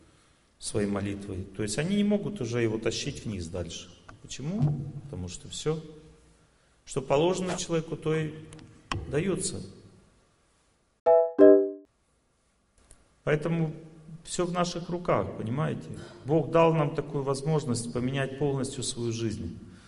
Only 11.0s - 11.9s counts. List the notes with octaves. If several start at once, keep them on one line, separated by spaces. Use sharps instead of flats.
B4 E5 G#5
D4 G4 B4 D#5